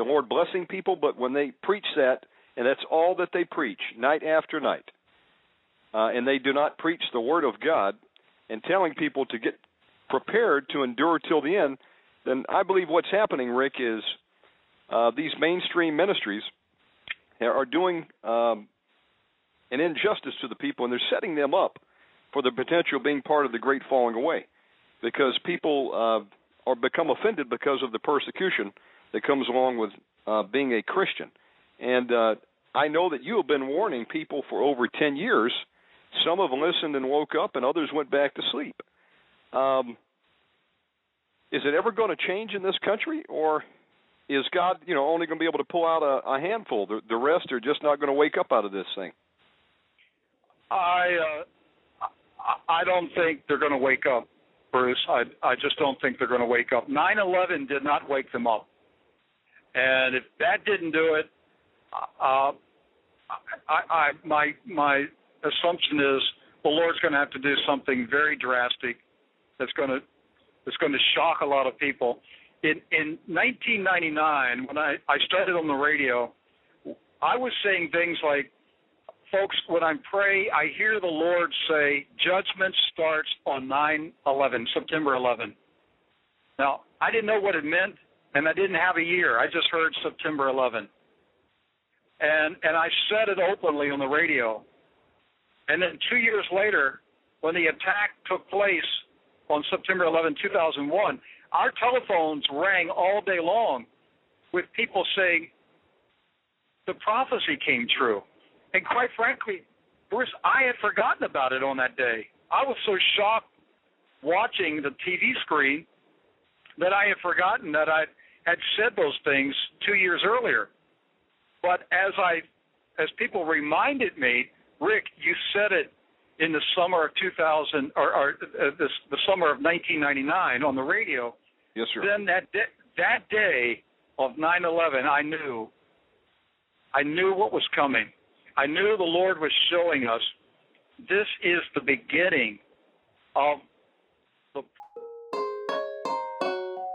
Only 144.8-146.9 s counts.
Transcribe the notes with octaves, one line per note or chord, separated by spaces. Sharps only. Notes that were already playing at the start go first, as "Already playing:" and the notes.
Already playing: G#5
A#4
G#4 C5
C#5 D#5
C5 A#5
F#4 C#5
F#5